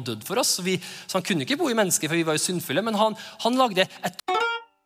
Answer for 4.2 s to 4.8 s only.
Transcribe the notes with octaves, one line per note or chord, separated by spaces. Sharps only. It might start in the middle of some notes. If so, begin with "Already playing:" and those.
F#4
A4
A#4